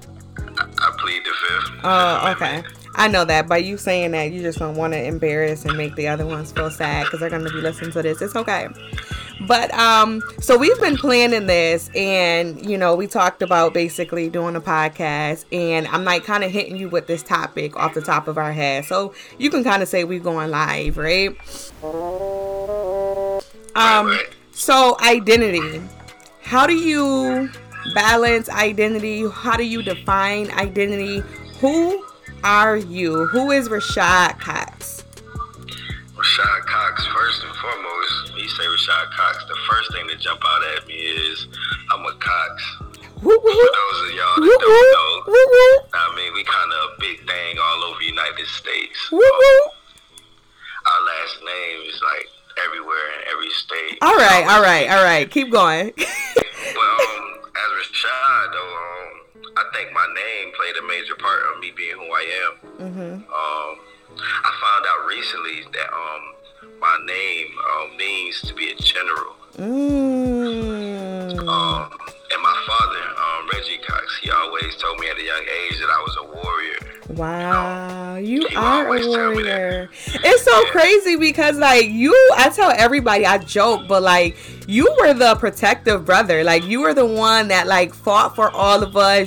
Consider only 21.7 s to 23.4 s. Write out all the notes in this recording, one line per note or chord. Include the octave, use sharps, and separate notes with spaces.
D#3
E3
F3
F#3
G3
G#3
F#3
G3
G3